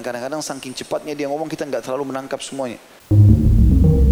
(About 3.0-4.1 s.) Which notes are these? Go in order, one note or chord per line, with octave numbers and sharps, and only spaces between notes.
G#2
D2
F#1
B1
F2
D#3
C2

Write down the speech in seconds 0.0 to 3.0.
kadang-kadang saking cepatnya dia ngomong kita nggak terlalu menangkap semuanya,